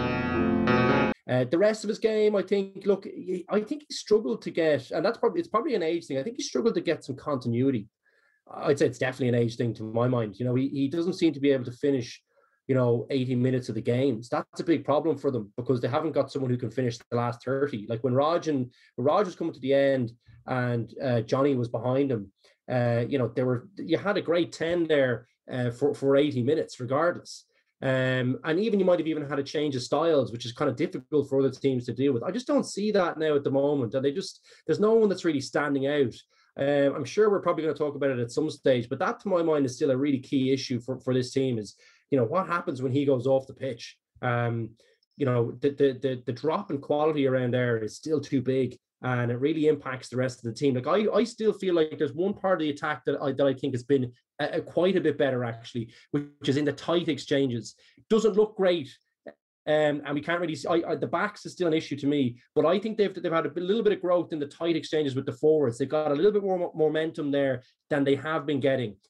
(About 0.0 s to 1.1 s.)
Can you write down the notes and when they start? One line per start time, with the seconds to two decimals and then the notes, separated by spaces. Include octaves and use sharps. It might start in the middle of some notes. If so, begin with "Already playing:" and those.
Already playing: F2 B2 D3 F#3 A3
0.33 A2 F3 A3 C4 F4
0.67 B2
0.77 B2
0.89 C#3